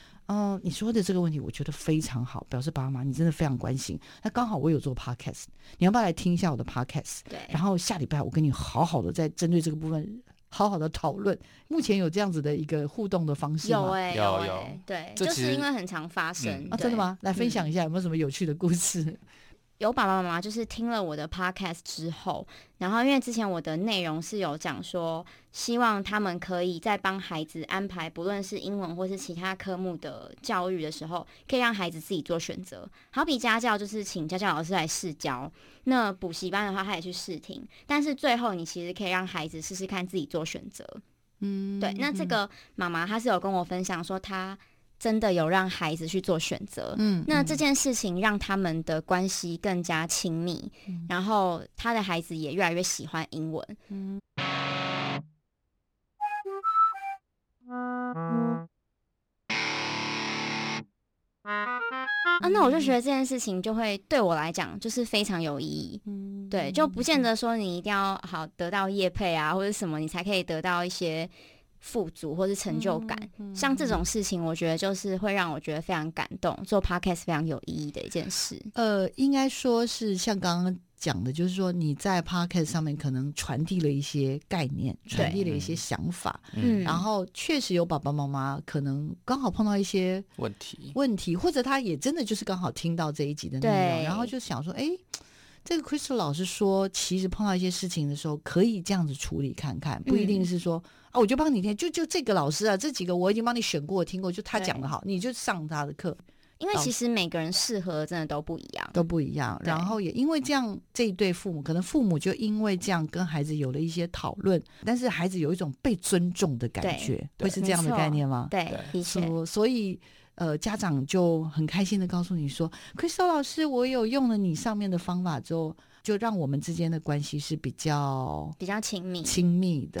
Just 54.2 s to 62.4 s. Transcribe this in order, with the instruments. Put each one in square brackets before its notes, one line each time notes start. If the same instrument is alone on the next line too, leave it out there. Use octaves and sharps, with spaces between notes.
[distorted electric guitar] C#2 F#3
[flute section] G#5
G4
E6
G5
[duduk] B3
E3
[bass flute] A#3
[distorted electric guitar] D2 A2
[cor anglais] G#3
B3
A#4
C4
G#5
F4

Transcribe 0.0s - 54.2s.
嗯，你说的这个问题，我觉得非常好，表示爸妈你真的非常关心。那刚好我有做 podcast，你要不要来听一下我的 podcast？对，然后下礼拜我跟你好好的再针对这个部分。好好的讨论，目前有这样子的一个互动的方式吗？有哎、欸，有哎、欸，对，就是因为很常发生、嗯、啊，真的吗？来分享一下有没有什么有趣的故事？有爸爸妈妈就是听了我的 podcast 之后，然后因为之前我的内容是有讲说，希望他们可以在帮孩子安排，不论是英文或是其他科目的教育的时候，可以让孩子自己做选择。好比家教就是请家教老师来试教，那补习班的话他也去试听，但是最后你其实可以让孩子试试看自己做选择。嗯，对。那这个妈妈她是有跟我分享说她。真的有让孩子去做选择，嗯，那这件事情让他们的关系更加亲密，嗯、然后他的孩子也越来越喜欢英文，嗯。